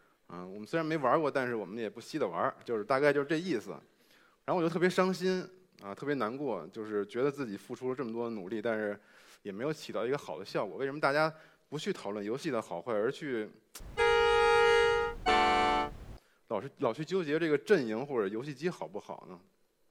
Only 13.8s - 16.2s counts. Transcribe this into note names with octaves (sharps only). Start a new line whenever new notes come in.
G#4 A#4
G2 A3 D4 F4 A4 F#5